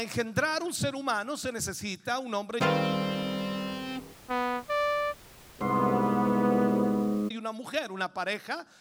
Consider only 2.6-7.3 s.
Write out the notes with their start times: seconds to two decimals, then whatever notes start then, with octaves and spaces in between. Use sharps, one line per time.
2.61 D#1 D#3 G3 C4 F4 B4 F5
4.30 B3
4.70 D5
5.61 C2 G#2 B3 C6